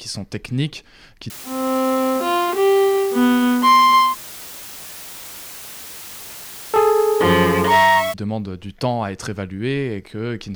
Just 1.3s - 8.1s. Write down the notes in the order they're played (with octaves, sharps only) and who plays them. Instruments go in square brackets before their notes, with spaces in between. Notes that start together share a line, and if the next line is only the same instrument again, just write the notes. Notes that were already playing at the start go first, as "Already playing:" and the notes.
[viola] C4
F4
G4
B3
C6
[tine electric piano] G#4 A4
[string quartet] F#2 F3
[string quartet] E5 C#6 [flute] A#5